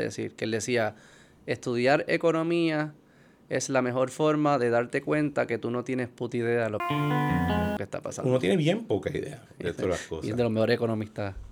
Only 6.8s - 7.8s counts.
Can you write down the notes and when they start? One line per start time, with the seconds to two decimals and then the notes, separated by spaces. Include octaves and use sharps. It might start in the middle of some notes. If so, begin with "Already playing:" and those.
Already playing: F4
6.90 D3
7.11 B3
7.30 F2
7.50 G#3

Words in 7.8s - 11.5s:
que está pasando. Uno tiene bien poca idea de todas las cosas. Y es de los mejores economistas